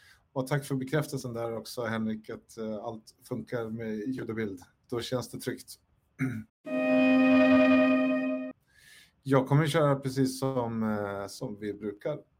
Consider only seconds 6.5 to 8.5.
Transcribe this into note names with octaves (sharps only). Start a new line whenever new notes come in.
C4 D#5